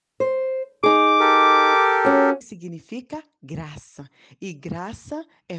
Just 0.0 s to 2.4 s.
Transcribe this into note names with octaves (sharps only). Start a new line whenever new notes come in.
C5
D#4 G#4 D6
G4 A4 A#4
C#4 F#4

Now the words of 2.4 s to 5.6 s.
significa graça. E graça é